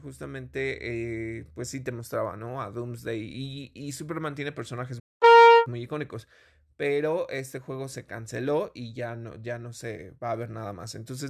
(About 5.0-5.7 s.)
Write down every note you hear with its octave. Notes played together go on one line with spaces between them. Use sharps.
A#4